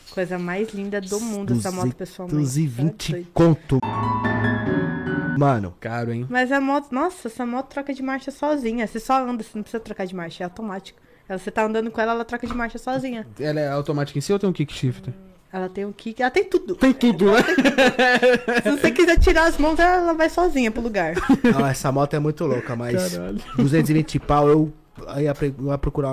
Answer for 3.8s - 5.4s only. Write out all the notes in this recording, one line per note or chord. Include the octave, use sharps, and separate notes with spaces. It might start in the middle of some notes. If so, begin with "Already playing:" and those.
B1 A2 G#3 A5
C#6
B5
B1 A2 G#3 A6
G#6
E2 D3 F#3
E2 D3 F#3 F#6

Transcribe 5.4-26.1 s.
mano. Caro, hein? Mas a moto, nossa, essa moto troca de marcha sozinha. Você só anda, você não precisa trocar de marcha, é automático. Ela, você tá andando com ela, ela troca de marcha sozinha. Ela é automática em si ou tem um kick shifter? Ela tem um kick, ela tem tudo. Tem tudo, né? Se você quiser tirar as mãos, ela vai sozinha pro lugar. Não, essa moto é muito louca, mas Caralho. 220 pau eu ia procurar